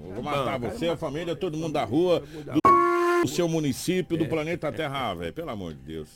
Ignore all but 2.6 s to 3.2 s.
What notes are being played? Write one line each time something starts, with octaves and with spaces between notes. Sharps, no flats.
F4 G4 C#6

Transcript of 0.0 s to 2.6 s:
Eu É Vou matar bom, você, a família, todo mundo da rua, mundo da do